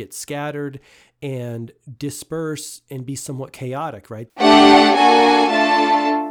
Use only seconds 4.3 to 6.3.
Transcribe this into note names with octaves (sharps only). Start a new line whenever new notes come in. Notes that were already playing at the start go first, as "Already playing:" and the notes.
A3 D4 G4 F#5
A#3 D4 F#4 A4 G#5
A3 D4 F4 A4 A5